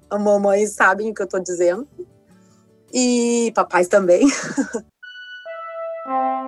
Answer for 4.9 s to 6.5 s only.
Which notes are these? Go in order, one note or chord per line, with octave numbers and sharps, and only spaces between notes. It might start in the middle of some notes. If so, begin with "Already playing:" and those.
F#6
E5
C4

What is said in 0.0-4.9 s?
As mamães sabem o que eu tô dizendo. E papais também.